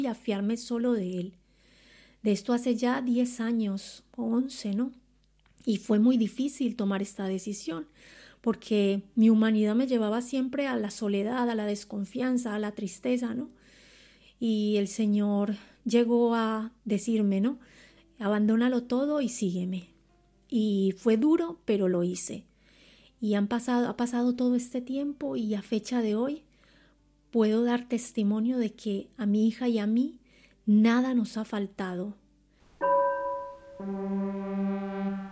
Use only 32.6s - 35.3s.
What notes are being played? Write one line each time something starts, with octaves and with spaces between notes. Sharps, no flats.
E4 C#5 B5
G3